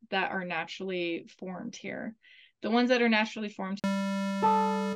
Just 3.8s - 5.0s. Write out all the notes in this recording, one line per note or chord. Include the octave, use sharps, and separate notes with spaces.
G3
A4 A5 D#6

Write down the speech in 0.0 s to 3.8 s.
that are naturally formed here. The ones that are naturally formed